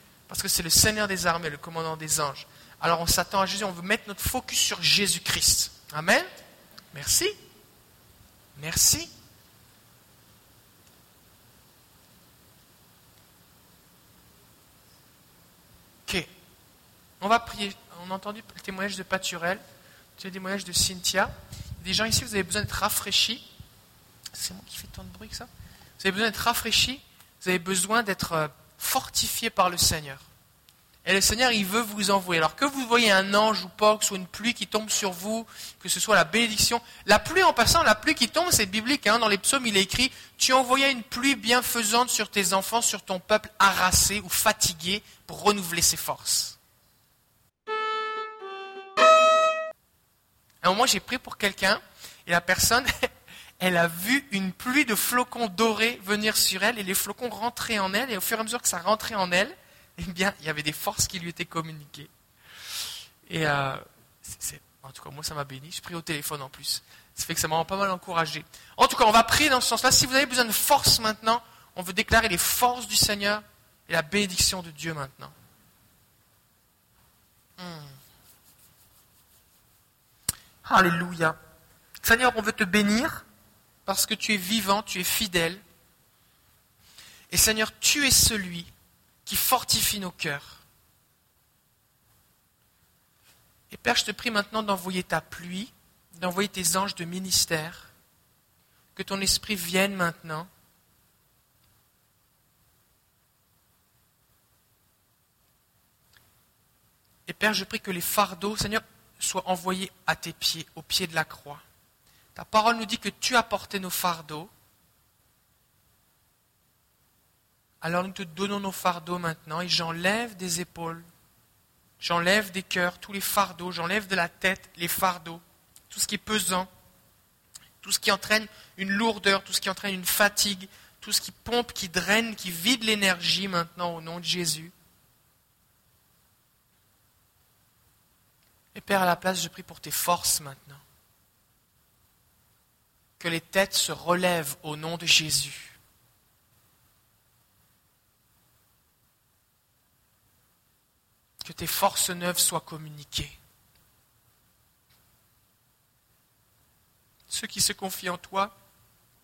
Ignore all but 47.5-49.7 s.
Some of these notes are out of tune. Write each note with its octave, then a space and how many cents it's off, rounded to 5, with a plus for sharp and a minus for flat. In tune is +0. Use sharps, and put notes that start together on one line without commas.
A4 -15
G4 -20
D#5 +45